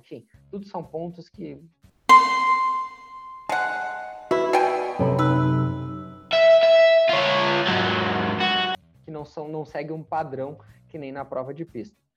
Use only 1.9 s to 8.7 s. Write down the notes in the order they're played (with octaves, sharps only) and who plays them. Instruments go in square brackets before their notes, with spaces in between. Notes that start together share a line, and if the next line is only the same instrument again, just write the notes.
[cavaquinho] C6
[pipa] G#3 F#5 [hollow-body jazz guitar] A5
[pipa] E4 [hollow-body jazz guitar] F#4 B4
[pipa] B2 G5 G#5 [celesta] D5
[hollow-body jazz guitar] F#2 C3 B5 [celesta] A4 B4 C#5
[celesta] D#4 E6 [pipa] B4
[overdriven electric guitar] E5
E5
F4 C#5
G#2 F#3
F#4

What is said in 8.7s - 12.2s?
que não são não seguem um padrão que nem na prova de pista.